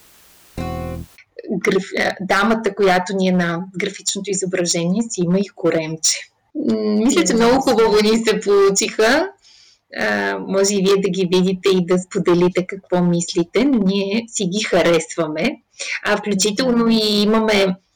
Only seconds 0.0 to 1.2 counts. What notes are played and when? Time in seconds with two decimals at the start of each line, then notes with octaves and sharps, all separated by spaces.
0.58 E1 E2 C4 F#4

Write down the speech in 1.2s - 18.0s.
граф, дамата, която ни е на графичното изображение, си има и коремче. Мисля, че много хубаво ни се получиха. А, може и вие да ги видите и да споделите какво мислите, ние си ги харесваме. А включително и имаме